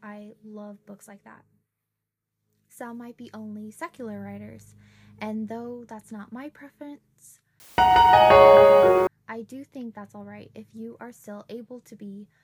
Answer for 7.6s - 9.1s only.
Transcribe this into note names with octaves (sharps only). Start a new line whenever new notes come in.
F#5 A#5
F#5 A#5
D#5 G#5
G#4 C#5
G#4
F#4 A#4